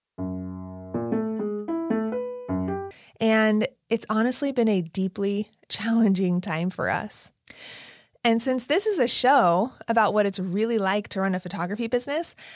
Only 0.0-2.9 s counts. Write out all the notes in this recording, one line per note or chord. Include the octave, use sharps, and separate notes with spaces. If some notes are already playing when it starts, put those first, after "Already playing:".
F#2
A#2
A3
G#3
E4
A3
B4
F#2
G4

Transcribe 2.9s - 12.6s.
And it's honestly been a deeply challenging time for us. And since this is a show about what it's really like to run a photography business,